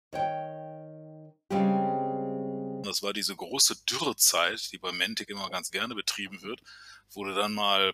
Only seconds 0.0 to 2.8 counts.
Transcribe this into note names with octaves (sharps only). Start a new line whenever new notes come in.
D#3 C#5 G5
C#3 G3 G#3 C4 G4